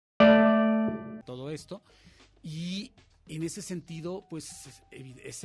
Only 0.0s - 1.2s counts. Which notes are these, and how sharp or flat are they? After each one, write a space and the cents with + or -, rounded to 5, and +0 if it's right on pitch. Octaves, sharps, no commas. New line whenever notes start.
A3 +0 D5 +0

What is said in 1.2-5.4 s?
a todo esto. Y en ese sentido, pues es